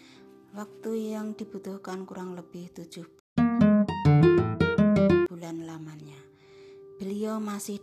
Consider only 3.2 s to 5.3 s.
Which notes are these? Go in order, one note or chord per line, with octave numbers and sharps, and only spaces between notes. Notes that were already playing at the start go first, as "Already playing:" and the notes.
A#3
G#3
A#5
D3
F4
A2
A#4
G#3
G3
F4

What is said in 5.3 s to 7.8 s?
bulan lamanya. Beliau masih